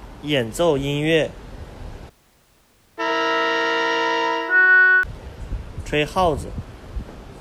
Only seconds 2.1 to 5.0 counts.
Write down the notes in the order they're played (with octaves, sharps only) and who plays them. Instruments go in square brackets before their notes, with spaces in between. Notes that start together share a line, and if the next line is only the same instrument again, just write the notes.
[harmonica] E4 A#4
[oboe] F#4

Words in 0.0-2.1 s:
演奏音乐，